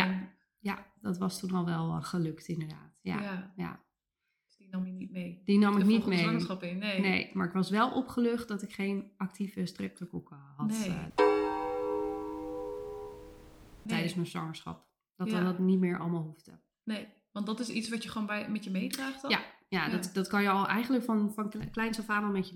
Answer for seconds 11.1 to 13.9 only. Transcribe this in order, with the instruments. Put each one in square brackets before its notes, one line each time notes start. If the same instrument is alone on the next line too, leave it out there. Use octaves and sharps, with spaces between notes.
[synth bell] D#4 G#4 B4 G5 A#5 B5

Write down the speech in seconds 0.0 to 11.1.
En, Ja, dat was toen al wel eh, gelukt inderdaad. Ja, ja. ja. Die nam je niet mee. Die nam ik niet mee. zwangerschap in, nee. Nee, maar ik was wel opgelucht dat ik geen actieve streptokokken had Nee, eh, nee.